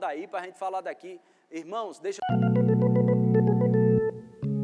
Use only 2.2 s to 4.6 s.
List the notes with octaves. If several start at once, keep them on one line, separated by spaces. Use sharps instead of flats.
F#5
B2 F#3 A3 F5
F5
B4
A4
B4
B4
B4
A4
G#4
B4
A4
C#3 G#3